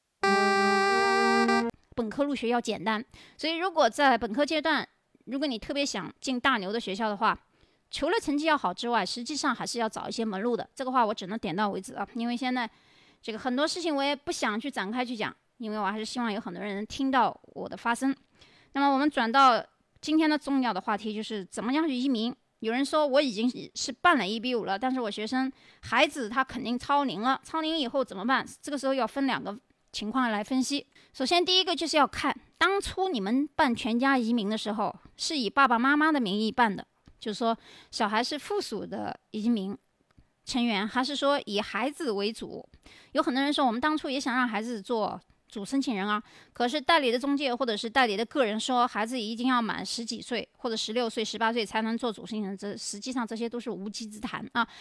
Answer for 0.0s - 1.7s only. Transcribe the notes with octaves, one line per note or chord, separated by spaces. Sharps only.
G#3 G4
G#3
A#3
G4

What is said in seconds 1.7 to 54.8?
本科入学要简单。所以，如果在本科阶段，如果你特别想进大牛的学校的话，除了成绩要好之外，实际上还是要找一些门路的。这个话我只能点到为止啊，因为现在。这个很多事情我也不想去展开去讲，因为我还是希望有很多人能听到我的发声。那么我们转到今天的重要的话题，就是怎么样去移民。有人说我已经是办了 EB 五了，但是我学生 孩子他肯定超龄了，超龄以后怎么办？这个时候要分两个情况来分析。首先第一个就是要看当初你们办全家移民的时候是以爸爸妈妈的名义办的，就是说小孩是附属的移民。成员还是说以孩子为主，有很多人说我们当初也想让孩子做主申请人啊，可是代理的中介或者是代理的个人说孩子一定要满十几岁或者十六岁、十八岁才能做主申请人，这实际上这些都是无稽之谈啊。